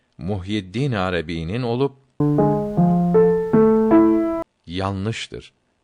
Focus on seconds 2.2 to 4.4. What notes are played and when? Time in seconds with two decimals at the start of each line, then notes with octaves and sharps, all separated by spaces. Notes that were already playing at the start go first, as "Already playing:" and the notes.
Already playing: D3
2.38 G#3
2.77 F3
3.14 A4
3.53 A3
3.91 E4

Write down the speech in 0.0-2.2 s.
Muhyiddin Arabi'nin olup